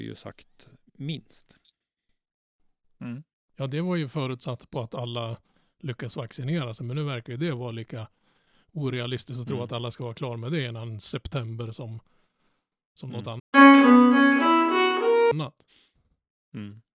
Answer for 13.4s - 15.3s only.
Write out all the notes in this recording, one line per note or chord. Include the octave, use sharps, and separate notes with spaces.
C#4
B3
C#4
E4
F#4
A#4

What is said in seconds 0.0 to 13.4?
ju sagt minst. Ja, det var ju förutsatt på att alla lyckas vaccinera sig, men nu verkar ju det vara lika orealistiskt att tro Mm. att alla ska vara klar med det innan september som, som något Mm.